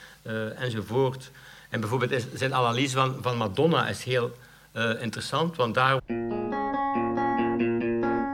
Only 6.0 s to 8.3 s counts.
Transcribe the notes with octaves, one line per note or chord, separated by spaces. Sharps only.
A#2
G#3
C#4
C#4
A#2
C#4
A#2
A#2
A#2
C#4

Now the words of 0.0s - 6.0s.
eh, enzovoort. En bijvoorbeeld is, zijn analyse van, van Madonna is heel eh, interessant, want daar